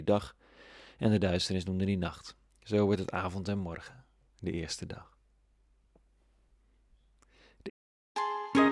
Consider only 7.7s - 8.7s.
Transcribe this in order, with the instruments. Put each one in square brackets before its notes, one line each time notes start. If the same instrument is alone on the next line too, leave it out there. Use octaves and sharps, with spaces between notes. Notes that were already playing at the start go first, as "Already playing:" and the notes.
[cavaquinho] G#4 A5 C6
[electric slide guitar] C#4 G#4 D#5 [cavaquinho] A#4 C5 D#6